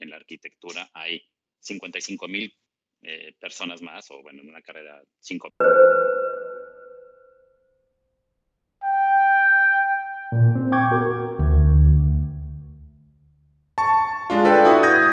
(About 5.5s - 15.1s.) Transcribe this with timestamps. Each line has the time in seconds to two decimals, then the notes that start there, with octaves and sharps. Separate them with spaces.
5.60 B4 C5
8.83 G5
10.32 A#2
10.55 C4
10.72 G5 C#6 D6 G6 G#6
10.91 B3 F#4 A#4
11.39 D2
13.78 A5 C#6
14.30 G#3 D4 F4
14.45 A4 B4 D5 G5
14.65 E4 F#4 D#6
14.83 D#6 G6 G#6 A#6